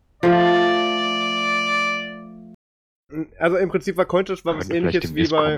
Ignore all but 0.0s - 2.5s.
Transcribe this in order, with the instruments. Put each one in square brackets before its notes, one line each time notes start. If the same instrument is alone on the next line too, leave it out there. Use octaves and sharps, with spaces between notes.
[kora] F3 A3 [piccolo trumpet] D5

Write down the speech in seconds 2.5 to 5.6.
Also im Prinzip war CoinTouch war was ähnliches wie bei.